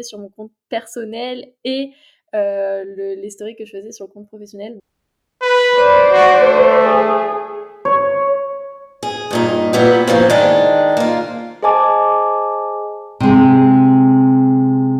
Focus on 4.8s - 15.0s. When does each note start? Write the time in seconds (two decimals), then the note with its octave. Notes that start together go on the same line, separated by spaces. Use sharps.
5.42 B4
5.75 C5 D5
6.12 F#4
6.42 A3
6.84 G#4
7.85 C#5
9.03 G#4
9.31 G2 A#2 D#4
9.73 A#2 B3 E4 G4
10.07 C#3 E3 F3 A#3
10.30 D#3 G#3 D4
10.97 A#3 F4
11.63 G#4 C5 D#5 G#5 A5 D6
13.20 C3 G#3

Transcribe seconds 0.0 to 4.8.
sur mon compte personnel et euh, les stories que je faisais sur le compte professionnel.